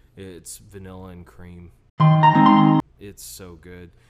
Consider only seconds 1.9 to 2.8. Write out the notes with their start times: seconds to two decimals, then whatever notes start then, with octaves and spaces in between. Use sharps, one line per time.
2.00 D#3 C6
2.23 A#5
2.35 G#3 C4 D#4
2.46 C6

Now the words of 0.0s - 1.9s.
do. It's vanilla and cream.